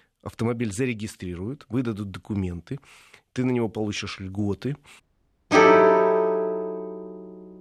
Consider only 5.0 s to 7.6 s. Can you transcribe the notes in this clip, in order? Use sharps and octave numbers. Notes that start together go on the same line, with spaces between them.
F#3 D#4 E4 G4 A4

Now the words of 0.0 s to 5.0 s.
автомобиль зарегистрируют, выдадут документы, ты на него получишь льготы,